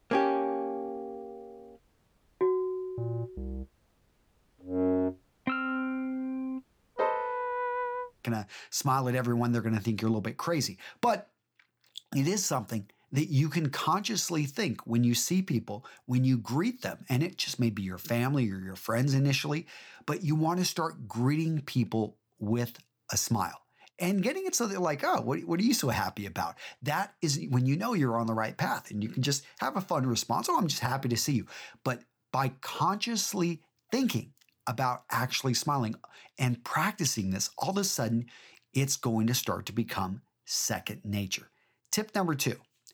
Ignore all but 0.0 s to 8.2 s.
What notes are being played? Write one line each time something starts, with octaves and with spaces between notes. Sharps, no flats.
A#3 C#4 G4
F#4
A#2
C2
F#2
C4 E6 F6
A4 B4 C5 D#5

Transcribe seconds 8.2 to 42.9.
going to smile at everyone. They're going to think you're a little bit crazy. But it is something that you can consciously think when you see people, when you greet them, and it just may be your family or your friends initially, but you want to start greeting people with a smile and getting it so they're like, oh, what, what are you so happy about? That is when you know you're on the right path and you can just have a fun response. Oh, I'm just happy to see you. But by consciously thinking about actually smiling and practicing this, all of a sudden, it's going to start to become second nature. Tip number two